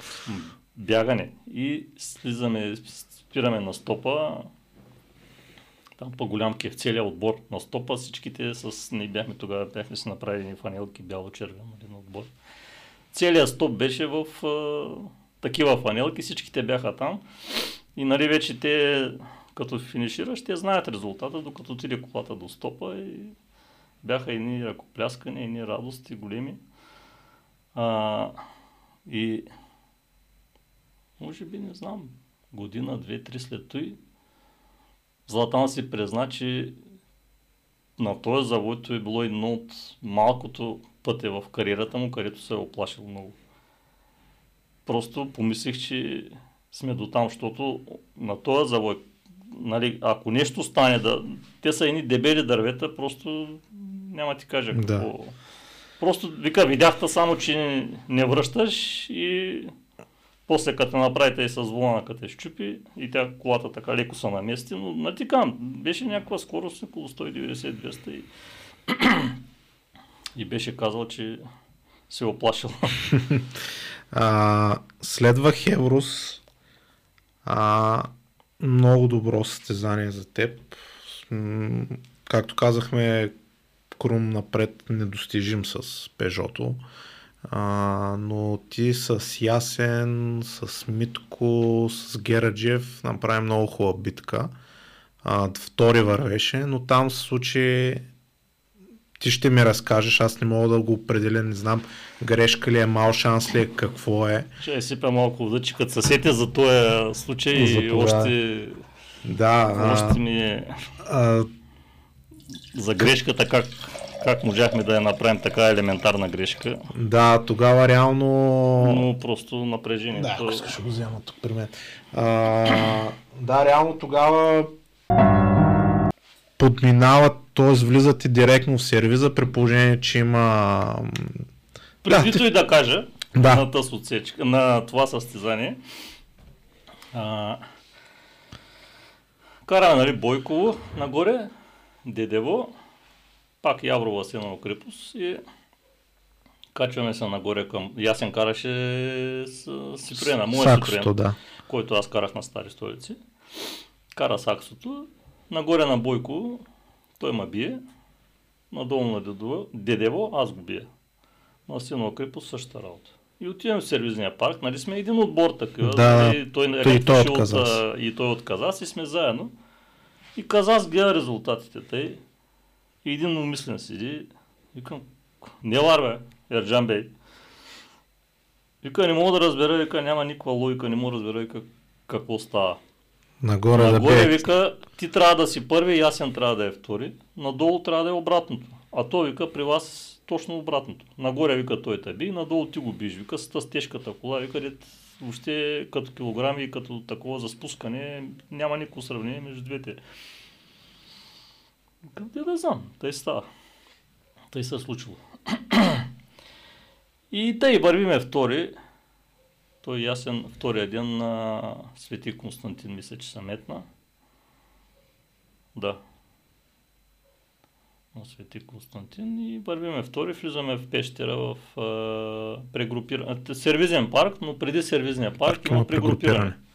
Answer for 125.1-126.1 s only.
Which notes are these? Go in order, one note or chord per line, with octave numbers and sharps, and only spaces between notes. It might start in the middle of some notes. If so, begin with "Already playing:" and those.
Already playing: A1 F#3 F5
G2 E5
D#3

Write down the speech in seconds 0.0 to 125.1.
Бягане. И слизаме, спираме на стопа, там по-голям кеф, целият отбор на стопа, всичките с, не бяхме тогава, бяхме си направили фанелки бяло-червено нали, на отбор. Целият стоп беше в а, такива фанелки, всичките бяха там. И нали вече те, като финишираш, те знаят резултата, докато отиде колата до стопа и бяха едни ръкопляскания, едни радости големи. А, и може би, не знам, година, две, три след той, Златан си призна, че на този завод той е било едно от малкото пътя в кариерата му, където се е оплашил много. Просто помислих, че сме до там, защото на този завод, нали, ако нещо стане, да, те са едни дебели дървета, просто няма ти кажа Да. какво. Просто вика, видяхте само, че не връщаш и после като направите и с волана, като щупи и тя колата така леко се намести, но натикам, беше някаква скорост около 190-200 и, и беше казал, че се е оплашил. А, следва Хеврус. А, много добро състезание за теб. Както казахме, Крум напред недостижим с Пежото. А, но ти с Ясен, с Митко, с Гераджев направи много хубава битка. А, втори вървеше, но там се случи ти ще ми разкажеш, аз не мога да го определя, не знам грешка ли е, мал шанс ли е, какво е. Ще сипя малко вода, че като се сетя за този случай За и още, Да, още ми е а, за грешката, как, как можахме да я направим така елементарна грешка, да, тогава реално... но просто напрежение. Да, ако искаш го взема тук при мен. А, да, реално тогава